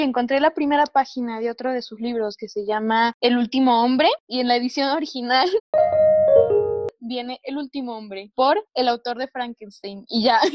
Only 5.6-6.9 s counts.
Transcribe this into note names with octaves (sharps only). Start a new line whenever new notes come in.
D#5
F5
D#5
C#5
A#4
G#4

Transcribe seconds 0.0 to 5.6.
y encontré la primera página de otro de sus libros que se llama El último hombre y en la edición original